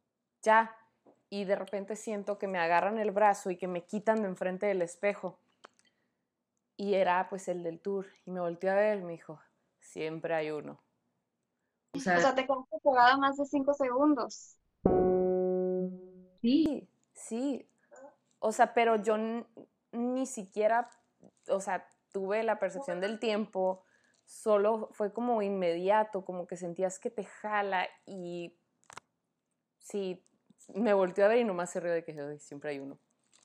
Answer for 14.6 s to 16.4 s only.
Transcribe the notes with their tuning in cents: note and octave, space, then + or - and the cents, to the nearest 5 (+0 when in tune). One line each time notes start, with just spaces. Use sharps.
F#3 -10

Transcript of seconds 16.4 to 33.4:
Sí, sí. O sea, pero yo ni siquiera, o sea, tuve la percepción del tiempo, solo fue como inmediato, como que sentías que te jala y sí, me volteó a ver y nomás se rió de que siempre hay uno.